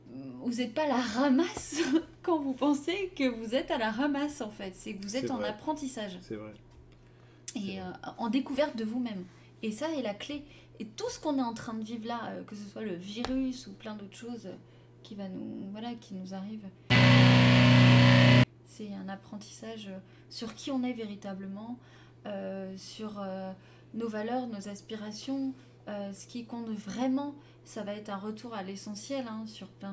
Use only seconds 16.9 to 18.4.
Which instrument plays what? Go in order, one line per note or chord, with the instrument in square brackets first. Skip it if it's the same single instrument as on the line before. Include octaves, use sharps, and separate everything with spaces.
[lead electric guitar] F#2 B2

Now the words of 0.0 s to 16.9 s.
Vous n'êtes pas à la ramasse quand vous pensez que vous êtes à la ramasse en fait. C'est que vous êtes en apprentissage. C'est vrai. Et en découverte de vous-même. Et ça est la clé. Et tout ce qu'on est en train de vivre là, que ce soit le virus ou plein d'autres choses qui va nous voilà qui nous arrivent,